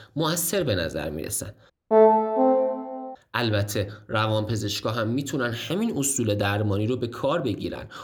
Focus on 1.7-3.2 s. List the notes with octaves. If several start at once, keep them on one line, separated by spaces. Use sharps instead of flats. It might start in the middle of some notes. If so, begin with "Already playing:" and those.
A3
C4